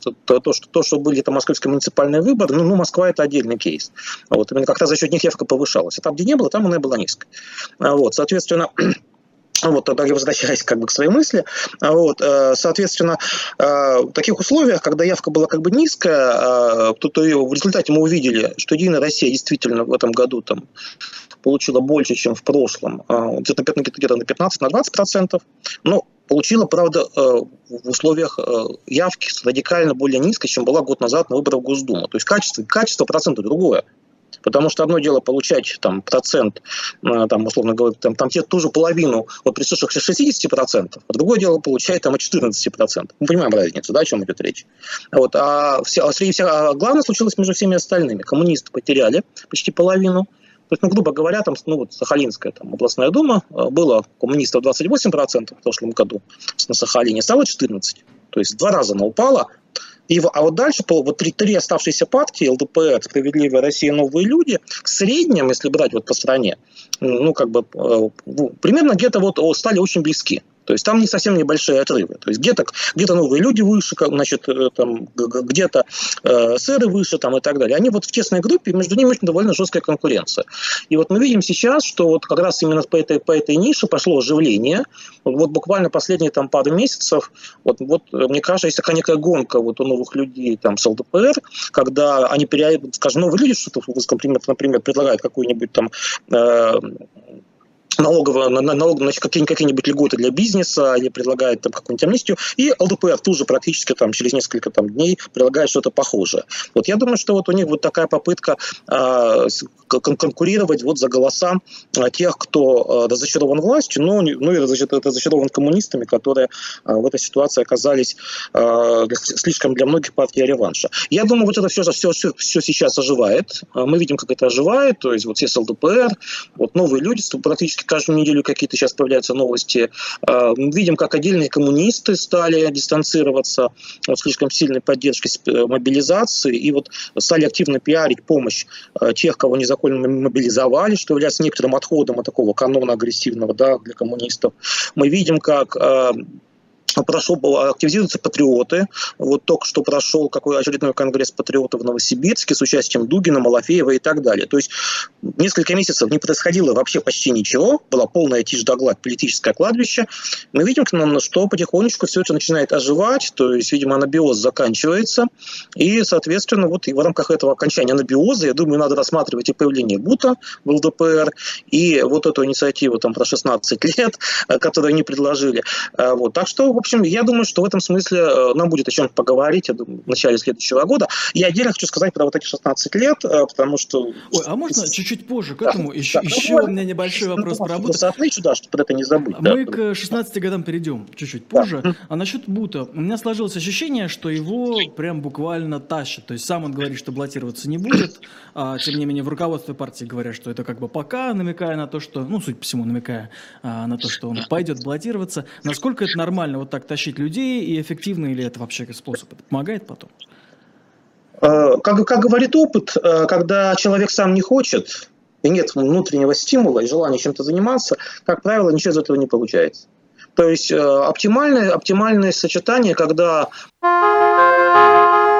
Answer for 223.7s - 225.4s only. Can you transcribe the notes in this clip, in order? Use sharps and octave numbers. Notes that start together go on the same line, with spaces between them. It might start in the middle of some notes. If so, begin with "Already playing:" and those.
F4
G#4
F4
C5
F4
G#4
F4
G#4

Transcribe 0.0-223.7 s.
То, то, что, то, что были там московские муниципальные выборы, ну, ну, Москва это отдельный кейс. Вот. Именно как-то за счет них явка повышалась. А там, где не было, там она и была низкая. Э, вот. Соответственно, вот, тогда я возвращаюсь как бы к своей мысли. Вот, э, соответственно, в таких условиях, когда явка была как бы низкая, то, то в результате мы увидели, что Единая Россия действительно в этом году там получила больше, чем в прошлом, где-то где на 15, на 20 процентов. Но получила, правда, э, в условиях э, явки радикально более низкой, чем была год назад на выборах в Госдуму. То есть качество, качество процента другое. Потому что одно дело получать там, процент, э, там, условно говоря, там, там те тоже половину от присутствующих 60%, а другое дело получать там, от 14%. Мы понимаем разницу, да, о чем идет речь. Вот, а, все, а, среди всех, а главное случилось между всеми остальными. Коммунисты потеряли почти половину, то есть, ну, грубо говоря, там, ну, вот Сахалинская там, областная дума, э, было коммунистов 28% в прошлом году на Сахалине, стало 14%. То есть, два раза она упала. И, а вот дальше, вот три, три оставшиеся партии, ЛДПР, Справедливая Россия, Новые люди, в среднем, если брать вот по стране, ну, как бы, э, примерно где-то вот стали очень близки. То есть там не совсем небольшие отрывы. То есть где-то где новые люди выше, значит, э, там, где-то э, сэры выше там, и так далее. Они вот в тесной группе, между ними очень довольно жесткая конкуренция. И вот мы видим сейчас, что вот как раз именно по этой, по этой нише пошло оживление. Вот, буквально последние там пару месяцев, вот, вот мне кажется, есть такая некая гонка вот у новых людей там с ЛДПР, когда они, скажем, новые люди что-то, например предлагают какую-нибудь там э, налоговая, налог, значит, какие, какие-нибудь льготы для бизнеса или предлагает там какую-нибудь амнистию, и ЛДПР тут же практически там через несколько там дней предлагает что-то похожее. Вот я думаю, что вот у них вот такая попытка э, конкурировать вот за голоса а, тех, кто э, разочарован властью, но ну и разочарован коммунистами, которые э, в этой ситуации оказались э, слишком для многих партий реванша. Я думаю, вот это все, все, все сейчас оживает. Мы видим, как это оживает, то есть вот все с ЛДПР, вот новые люди, практически каждую неделю какие-то сейчас появляются новости. А, видим, как отдельные коммунисты стали дистанцироваться от слишком сильной поддержки э, мобилизации и вот стали активно пиарить помощь э, тех, кого незаконно мобилизовали, что является некоторым отходом от такого канона агрессивного да, для коммунистов. Мы видим, как прошел, активизируются патриоты. Вот только что прошел какой очередной конгресс патриотов в Новосибирске с участием Дугина, Малафеева и так далее. То есть несколько месяцев не происходило вообще почти ничего, была полная тишь да гладь, политическое кладбище. Мы видим, что потихонечку все это начинает оживать, то есть, видимо, анабиоз заканчивается, и, соответственно, вот и в рамках этого окончания анабиоза, я думаю, надо рассматривать и появление БУТа в ЛДПР, и вот эту инициативу там про 16 лет, которую они предложили. Э, вот. Так что, в общем, я думаю, что в этом смысле э, нам будет о чем поговорить, я думаю, в начале следующего года. Я отдельно хочу сказать про вот эти 16 лет, потому что... Ой, а можно чуть-чуть позже к этому? Да, еще, да, еще ну, у меня небольшой вопрос про работу. Отмечу, да, чтобы это не забыть. Мы да. к 16 годам перейдем чуть-чуть позже. Да. А насчет Бута, у меня сложилось ощущение, что его прям буквально тащат. То есть сам он говорит, что баллотироваться не будет, а, тем не менее в руководстве партии говорят, что это как бы пока, намекая на то, что, ну, суть по всему, намекая а, на то, что он пойдет баллотироваться. Насколько это нормально вот так тащить людей и эффективно ли это вообще способ? Это помогает потом? Э, как, как говорит опыт, э, когда человек сам не хочет, и нет внутреннего стимула и желания чем-то заниматься, как правило, ничего из этого не получается. То есть э, оптимальное, оптимальное сочетание, когда